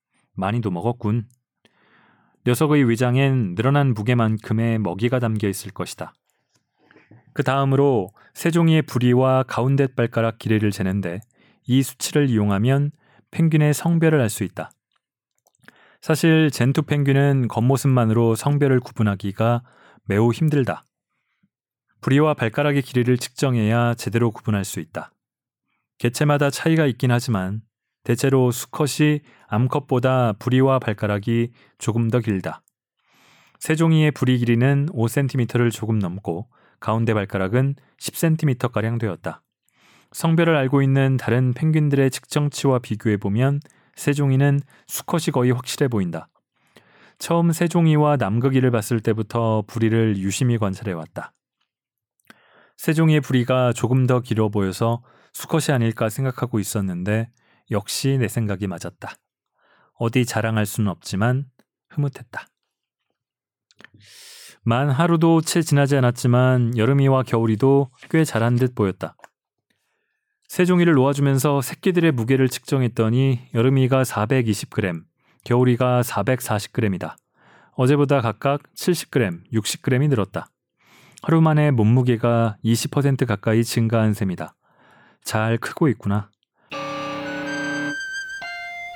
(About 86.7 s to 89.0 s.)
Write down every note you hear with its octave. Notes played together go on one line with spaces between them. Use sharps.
D3 C#5 D6
F#6
G6
F5